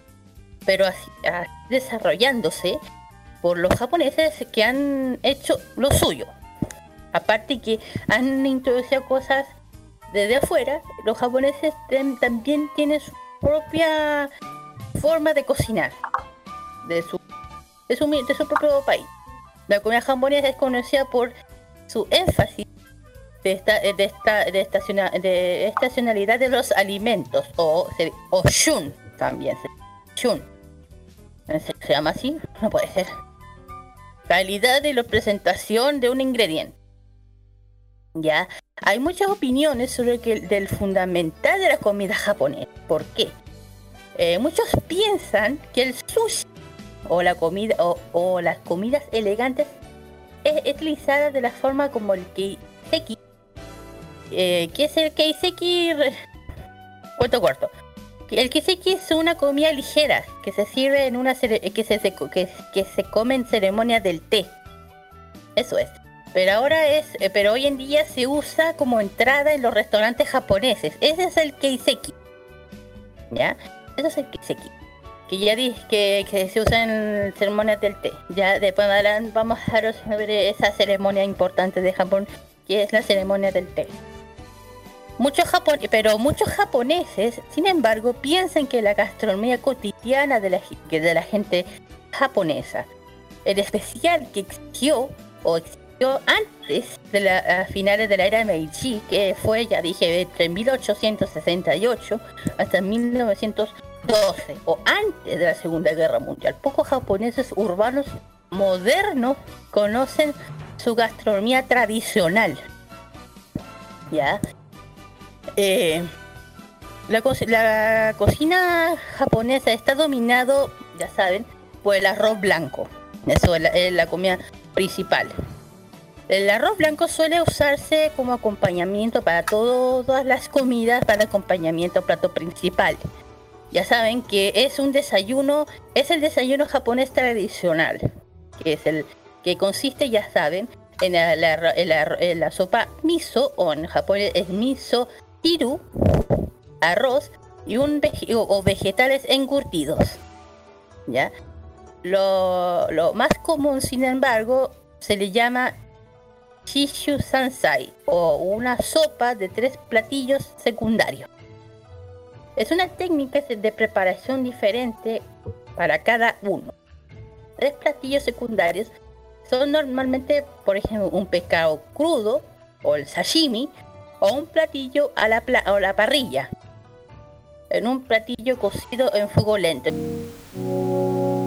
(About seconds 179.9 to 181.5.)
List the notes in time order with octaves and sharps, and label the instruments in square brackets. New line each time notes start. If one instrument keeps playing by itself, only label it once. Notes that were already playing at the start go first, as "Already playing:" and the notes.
Already playing: [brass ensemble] F#2 D#3 A#3
B2 F#3 C#4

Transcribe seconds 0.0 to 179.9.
pero así desarrollándose por los japoneses que han hecho lo suyo. Aparte que han introducido cosas desde afuera, los japoneses también tienen su propia forma de cocinar de su, de su, de su propio país. La comida japonesa es conocida por su énfasis de, esta, de, esta, de, estaciona- de estacionalidad de los alimentos, o, shun también. Shun. ¿Se, se llama así? No puede ser. Calidad de la presentación de un ingrediente. Ya, hay muchas opiniones sobre que, del fundamental de la comida japonesa. ¿Por qué? Eh, muchos piensan que el sushi o la comida o, las comidas elegantes es utilizada de la forma como el keiseki. Eh, ¿Qué es el keiseki? Cuento corto. El keiseki es una comida ligera que se sirve en una que se- que, que se come en ceremonias del té. Eso es. Pero ahora es, eh, pero hoy en día se usa como entrada en los restaurantes japoneses. Ese es el keiseki. ¿Ya? Ese es el keiseki. Que ya dije que, que se usa en ceremonias del té. Ya después vamos a hablar sobre esa ceremonia importante de Japón, que es la ceremonia del té. Muchos japon pero muchos japoneses, sin embargo, piensan que la gastronomía cotidiana de la, de la gente japonesa, en especial que existió o existió antes de la a finales de la era Meiji, que fue, ya dije, entre 1868 hasta 1912 o antes de la Segunda Guerra Mundial. Pocos japoneses urbanos modernos conocen su gastronomía tradicional. ¿Ya? Eh, la, la cocina japonesa está dominado, ya saben, por el arroz blanco. Eso es la comida principal. El arroz blanco suele usarse como acompañamiento para todas las comidas, para acompañamiento plato principal. Ya saben que es un desayuno, es el desayuno japonés tradicional, que es el que consiste, ya saben, en la, sopa miso, o en japonés es miso tiru, arroz y un o, vegetales encurtidos. ¿Ya? Lo más común, sin embargo, se le llama Shishu Sansai o una sopa de tres platillos secundarios. Es una técnica de preparación diferente para cada uno. Tres platillos secundarios son normalmente, por ejemplo, un pescado crudo o el sashimi o un platillo a la, parrilla. En un platillo cocido en fuego lento.